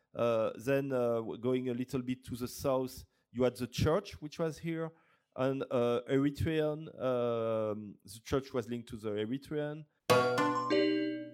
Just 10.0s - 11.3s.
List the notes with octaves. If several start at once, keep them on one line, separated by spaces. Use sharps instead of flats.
B2 E5 F6
D4 C6
C6
D#4 G4 D5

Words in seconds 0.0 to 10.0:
Uh, then uh, going a little bit to the south, you had the church, which was here, and Eritrean. Um, the church was linked to the Eritrean.